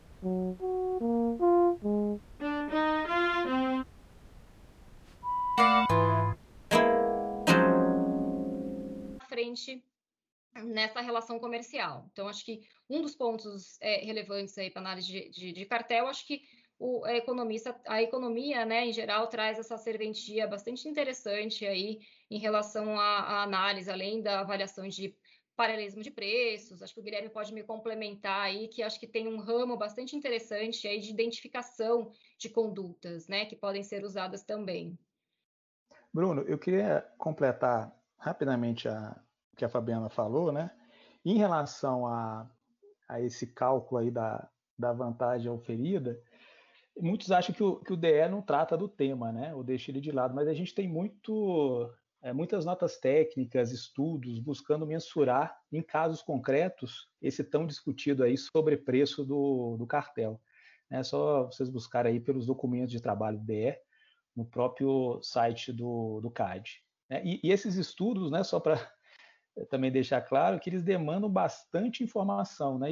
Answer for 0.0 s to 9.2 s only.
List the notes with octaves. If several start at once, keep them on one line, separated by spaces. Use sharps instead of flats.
F#3
F#4
A#3
F4
G#3
D4
D#4
F4
C4
B5
A3 A#3 D5 F5 F#5
G#2 E3 F4
G#3 A#3 B3 E4
F3 F#3 G#3 C4 C#4 D#4